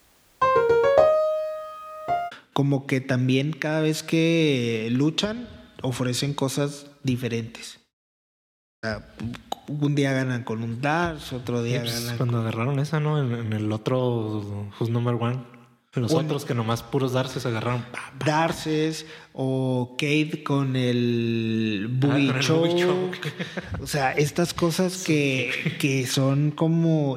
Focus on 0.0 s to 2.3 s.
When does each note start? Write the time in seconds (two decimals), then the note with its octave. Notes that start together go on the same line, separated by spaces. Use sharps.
0.42 C5
0.56 A#4
0.69 A#4
0.83 C#5
0.98 D#5
2.08 F5